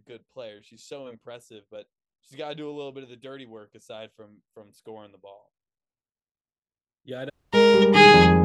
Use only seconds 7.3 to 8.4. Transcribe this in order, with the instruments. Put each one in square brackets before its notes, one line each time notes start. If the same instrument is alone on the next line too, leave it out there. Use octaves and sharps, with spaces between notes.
[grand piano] G#3 [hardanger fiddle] A#4
[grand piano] G3
[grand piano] D#3 [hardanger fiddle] G#4
[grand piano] D#3
F2